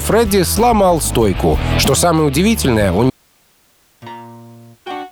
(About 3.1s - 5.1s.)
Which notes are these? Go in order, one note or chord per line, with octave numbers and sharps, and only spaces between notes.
A#2 A#5
D4 F#4 G5